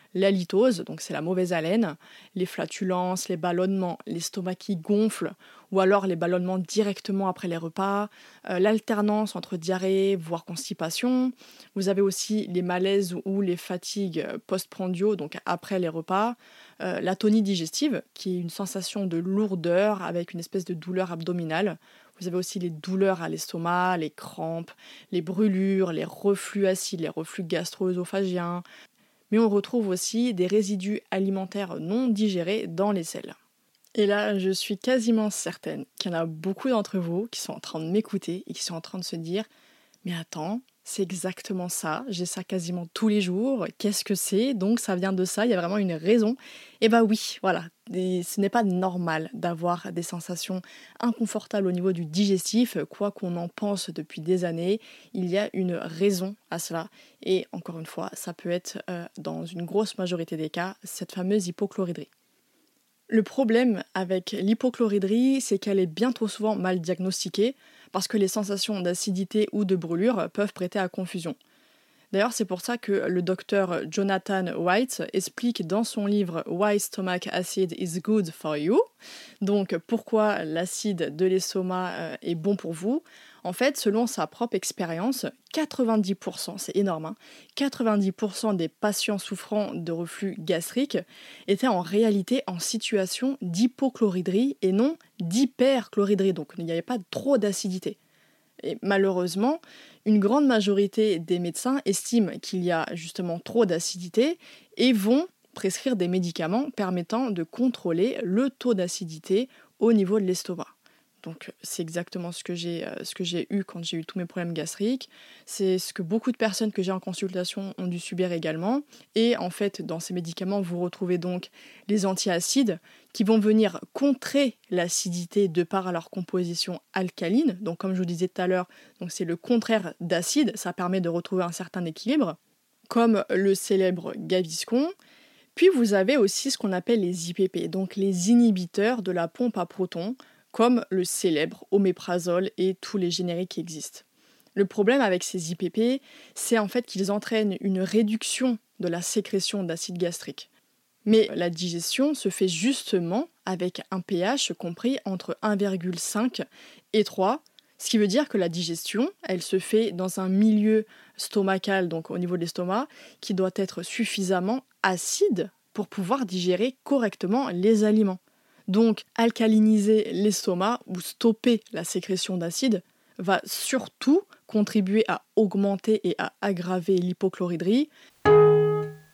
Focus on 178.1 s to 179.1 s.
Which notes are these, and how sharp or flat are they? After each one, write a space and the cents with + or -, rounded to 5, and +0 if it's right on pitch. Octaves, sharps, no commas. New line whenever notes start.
D#3 +0 G#4 +15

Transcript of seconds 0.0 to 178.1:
la litose, donc c'est la mauvaise haleine, les flatulences, les ballonnements, l'estomac qui gonfle, ou alors les ballonnements directement après les repas, euh, l'alternance entre diarrhée, voire constipation. Vous avez aussi les malaises ou les fatigues postprandiaux, donc après les repas, euh, l'atonie digestive, qui est une sensation de lourdeur avec une espèce de douleur abdominale. Vous avez aussi les douleurs à l'estomac, les crampes, les brûlures, les reflux acides, les reflux gastro-œsophagiens. Mais on retrouve aussi des résidus alimentaires non digérés dans les selles. Et là, je suis quasiment certaine qu'il y en a beaucoup d'entre vous qui sont en train de m'écouter et qui sont en train de se dire Mais attends, c'est exactement ça, j'ai ça quasiment tous les jours, qu'est-ce que c'est? Donc ça vient de ça, il y a vraiment une raison. Et bah oui, voilà, ce n'est pas normal d'avoir des sensations inconfortables au niveau du digestif, quoi qu'on en pense depuis des années, il y a une raison à cela. Et encore une fois, ça peut être, euh, dans une grosse majorité des cas, cette fameuse hypochloridrie. Le problème avec l'hypochloridrie, c'est qu'elle est bien trop souvent mal diagnostiquée parce que les sensations d'acidité ou de brûlure peuvent prêter à confusion. D'ailleurs, c'est pour ça que le docteur Jonathan White explique dans son livre Why Stomach Acid is Good for You, donc pourquoi l'acide de l'estomac euh, est bon pour vous. En fait, selon sa propre expérience, 90%, c'est énorme, 90% hein, des patients souffrant de reflux gastrique étaient en réalité en situation d'hypochloridrie et non d'hyperchloridrie, donc il n'y avait pas trop d'acidité. Et malheureusement, une grande majorité des médecins estiment qu'il y a justement trop d'acidité et vont prescrire des médicaments permettant de contrôler le taux d'acidité au niveau de l'estomac. Donc c'est exactement ce que j'ai euh, ce que j'ai eu quand j'ai eu tous mes problèmes gastriques. C'est ce que beaucoup de personnes que j'ai en consultation ont dû subir également. Et en fait, dans ces médicaments, vous retrouvez donc les antiacides qui vont venir contrer l'acidité de par leur composition alcaline. Donc comme je vous disais tout à l'heure, c'est le contraire d'acide, ça permet de retrouver un certain équilibre, comme le célèbre Gaviscon. Puis vous avez aussi ce qu'on appelle les IPP, donc les inhibiteurs de la pompe à protons comme le célèbre oméprazole et tous les génériques qui existent. Le problème avec ces IPP, c'est en fait qu'ils entraînent une réduction de la sécrétion d'acide gastrique. Mais la digestion se fait justement avec un pH compris entre 1,5 et 3, ce qui veut dire que la digestion, elle se fait dans un milieu stomacal, donc au niveau de l'estomac, qui doit être suffisamment acide pour pouvoir digérer correctement les aliments. Donc alcaliniser l'estomac ou stopper la sécrétion d'acide va surtout contribuer à augmenter et à aggraver l'hypochloridrie